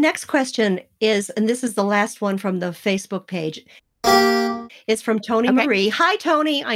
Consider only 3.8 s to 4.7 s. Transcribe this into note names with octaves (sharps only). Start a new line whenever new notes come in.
A#3 G4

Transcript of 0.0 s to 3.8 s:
next question is, and this is the last one from the Facebook page,